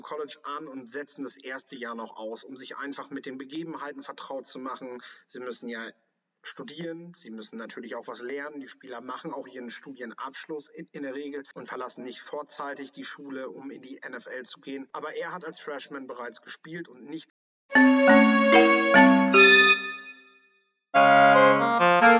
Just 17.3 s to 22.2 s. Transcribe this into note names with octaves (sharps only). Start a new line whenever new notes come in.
C4 C#5
A3 C#4
E4 A#4 F#5
G3 C4 A5
G4 D#6 A6
C#3 G#3 C#4 F5
C5
A#3
F3
A#3 A4